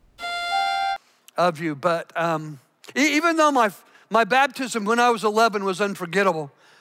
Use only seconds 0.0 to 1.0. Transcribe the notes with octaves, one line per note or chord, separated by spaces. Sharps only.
F5
G5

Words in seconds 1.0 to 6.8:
of you. But um, even though my, my baptism when I was 11 was unforgettable,